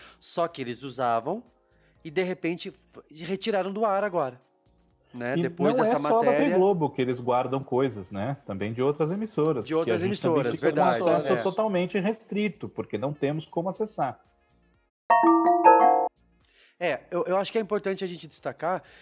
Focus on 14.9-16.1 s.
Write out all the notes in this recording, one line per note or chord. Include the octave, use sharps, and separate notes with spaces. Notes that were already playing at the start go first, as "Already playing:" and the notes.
E5 F5 A#5 C#6
E4 D6
F4 F5
A#4 C5 D5 A5 A#5
D4 F5 F#5 C#6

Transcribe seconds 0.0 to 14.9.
Só que eles usavam e de repente retiraram do ar agora. Né? E Depois não dessa é só da matéria. TV Globo que eles guardam coisas, né? Também de outras emissoras. De outras emissoras, verdade, Com acesso é. totalmente restrito, porque não temos como acessar.